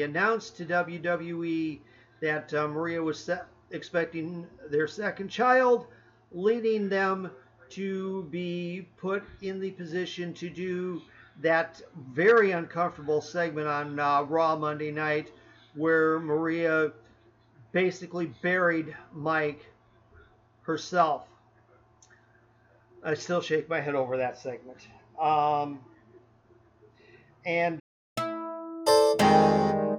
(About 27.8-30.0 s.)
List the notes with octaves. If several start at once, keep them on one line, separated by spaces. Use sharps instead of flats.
E4
A4 C5 D5
F2 G#2 D#3 G3 G#3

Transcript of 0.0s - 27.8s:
announce to WWE that uh, Maria was set, expecting their second child, leading them to be put in the position to do that very uncomfortable segment on uh, Raw Monday night where Maria basically buried Mike herself. I still shake my head over that segment. Um, and